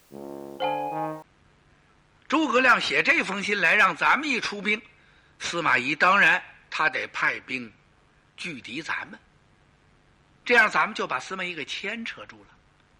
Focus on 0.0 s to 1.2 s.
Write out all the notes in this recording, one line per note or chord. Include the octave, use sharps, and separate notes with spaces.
C#2
D3 C5 F#5 G#5 A5
D#3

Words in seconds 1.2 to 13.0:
诸葛亮写这封信来让咱们一出兵，司马懿当然他得派兵拒敌咱们，这样咱们就把司马懿给牵扯住了。